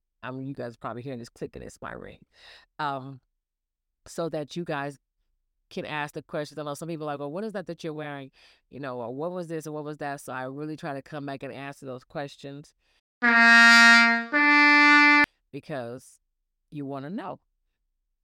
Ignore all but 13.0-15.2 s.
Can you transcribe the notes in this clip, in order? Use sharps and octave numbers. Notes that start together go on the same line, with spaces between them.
A#3
D4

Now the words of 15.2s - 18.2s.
because you want to know.